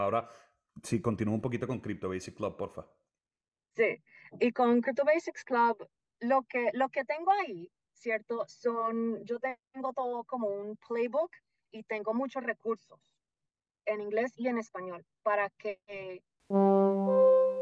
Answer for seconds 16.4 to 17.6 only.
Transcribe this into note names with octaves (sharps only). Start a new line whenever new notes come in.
G3
C5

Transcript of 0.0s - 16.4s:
Ahora, sí, continúa un poquito con Crypto Basic Club, porfa. Sí, y con Crypto Basics Club, lo que, lo que tengo ahí, ¿cierto? Son, yo tengo todo como un playbook y tengo muchos recursos en inglés y en español para que